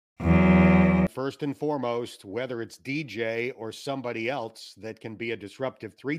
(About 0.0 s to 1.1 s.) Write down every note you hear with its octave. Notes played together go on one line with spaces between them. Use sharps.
E2 F#3